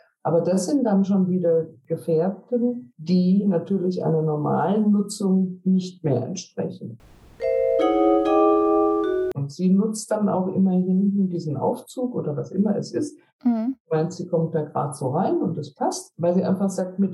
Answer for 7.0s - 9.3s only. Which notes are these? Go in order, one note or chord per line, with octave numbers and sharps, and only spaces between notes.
A#4 C5 E5
D#4 E4 G#4 C#5 F#5 D#6
E4 G#4 D#5 G5 D6
F#4